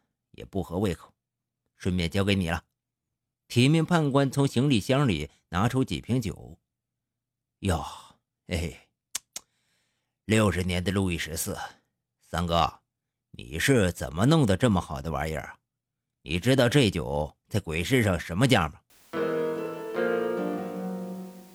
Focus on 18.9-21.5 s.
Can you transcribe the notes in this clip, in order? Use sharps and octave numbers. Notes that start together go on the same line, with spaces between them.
E3 G#3 B3 A#4 C5
E4 A4
A#2 F3 A#3
F#3 D4 G4
F#3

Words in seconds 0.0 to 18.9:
也不合胃口，顺便交给你了。铁面判官从行李箱里拿出几瓶酒。哟，嘿，六十年的路易十四，三哥，你是怎么弄的这么好的玩意儿？你知道这酒在鬼市上什么价吗？